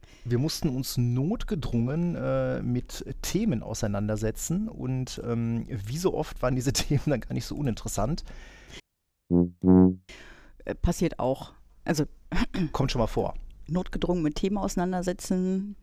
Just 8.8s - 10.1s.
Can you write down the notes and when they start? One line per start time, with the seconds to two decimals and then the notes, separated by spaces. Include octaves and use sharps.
9.31 F2
9.64 F#2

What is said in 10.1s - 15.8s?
Äh, passiert auch. Also Kommt schon mal vor. notgedrungen mit Themen auseinandersetzen.